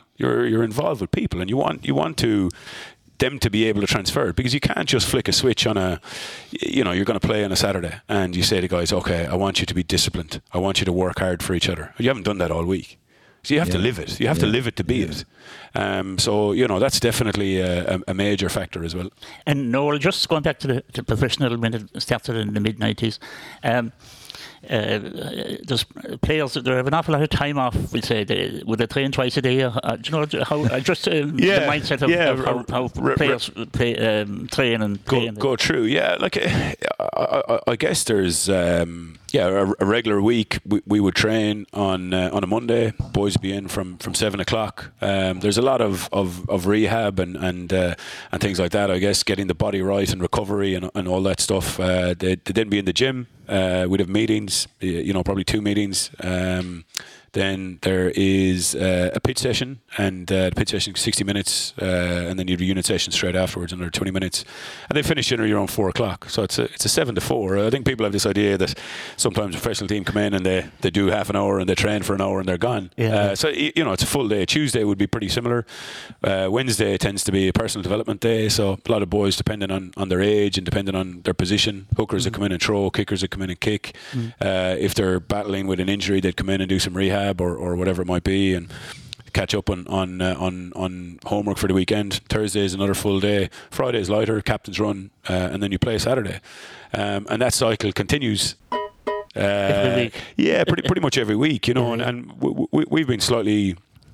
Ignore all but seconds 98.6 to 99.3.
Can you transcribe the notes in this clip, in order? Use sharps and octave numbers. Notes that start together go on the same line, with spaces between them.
G#4 D#5 B5
G#4 D#5 B5